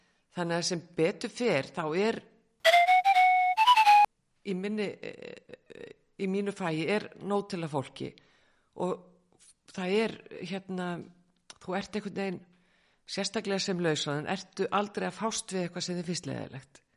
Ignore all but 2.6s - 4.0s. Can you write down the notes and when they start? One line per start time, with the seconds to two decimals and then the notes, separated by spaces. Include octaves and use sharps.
2.65 E5
2.72 F5
2.87 F#5
3.05 G5
3.14 F#5
3.57 A5
3.66 B5
3.76 A5
3.85 G#5